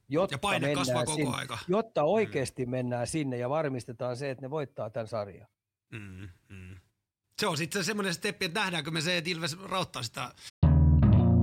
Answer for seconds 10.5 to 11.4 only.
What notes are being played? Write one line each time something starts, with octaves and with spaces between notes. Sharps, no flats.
D#2 C#3
C2 G#2 F#3 G#3
F2 A#2